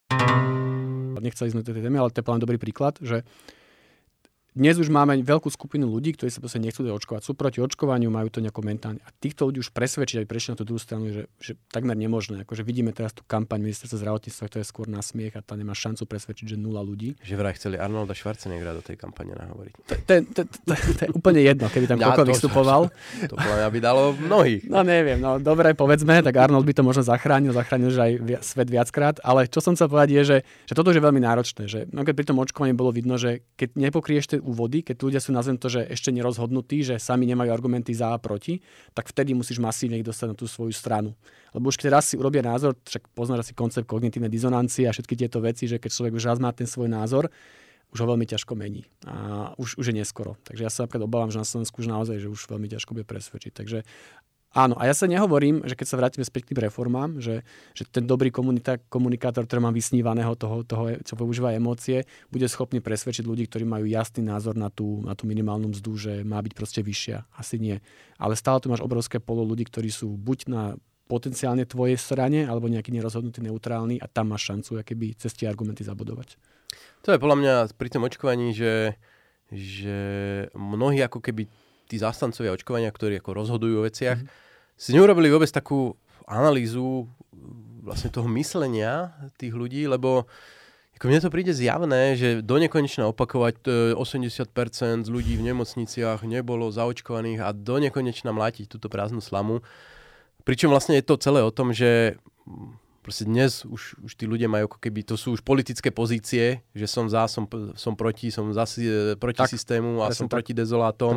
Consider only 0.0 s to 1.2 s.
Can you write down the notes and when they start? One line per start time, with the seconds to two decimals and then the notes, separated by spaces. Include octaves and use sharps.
0.11 C3
0.19 B2
0.28 C3